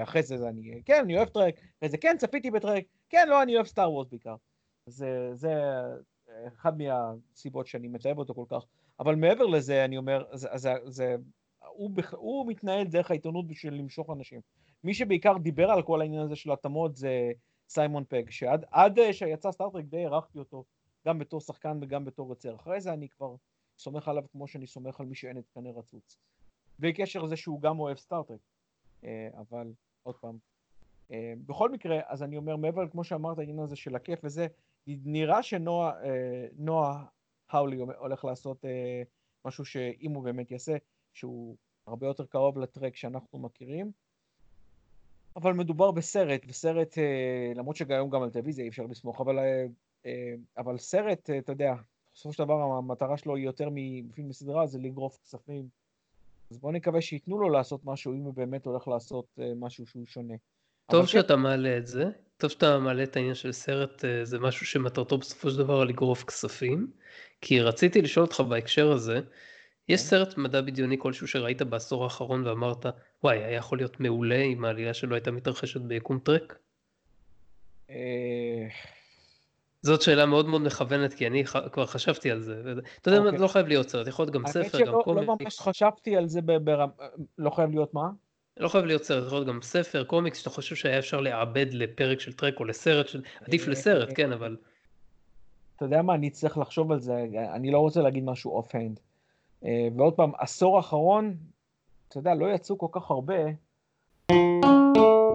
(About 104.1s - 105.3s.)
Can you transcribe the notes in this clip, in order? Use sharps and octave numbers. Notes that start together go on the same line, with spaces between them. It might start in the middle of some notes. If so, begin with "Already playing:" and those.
F3
C#4
A3